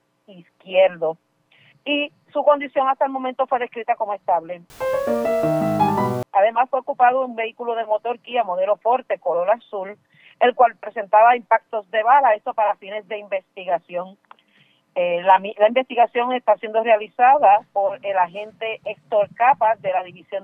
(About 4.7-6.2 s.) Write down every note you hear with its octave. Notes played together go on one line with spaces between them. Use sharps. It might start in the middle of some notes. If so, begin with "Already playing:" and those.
C5
C#5
A#3 D5
A#3 E5
D#3 E5
G#2 E5
G3 G#5
A5
B2 B5